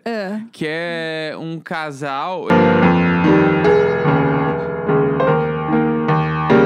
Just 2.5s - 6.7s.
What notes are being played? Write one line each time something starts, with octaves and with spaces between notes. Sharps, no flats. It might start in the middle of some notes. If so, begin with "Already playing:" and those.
Already playing: G1 G2 F3 A#3
F2
D#3 G3
F1 G#4
D#2 C#3
F1
D#2 C#3 G#3
C5
D#2 A#4
D#3 A#3
D#2
C#3 G3 A#3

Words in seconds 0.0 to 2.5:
Ah, Que é um casal.